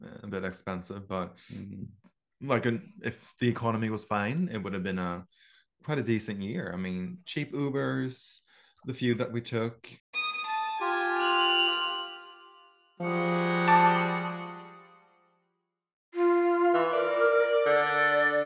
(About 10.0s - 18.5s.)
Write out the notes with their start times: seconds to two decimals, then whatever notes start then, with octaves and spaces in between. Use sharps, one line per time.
10.14 D#6
10.48 A5
10.81 F4 G4 G#5
11.20 F6 F#6
13.00 F3 G3 G#3 F#4
13.68 A5 D6
16.14 F4
16.74 E3
16.93 A#4 D5
17.66 D3 D5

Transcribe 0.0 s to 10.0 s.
a bit expensive but Mm. like an, if the economy was fine, it would have been a quite a decent year. I mean, cheap Ubers, the few that we took.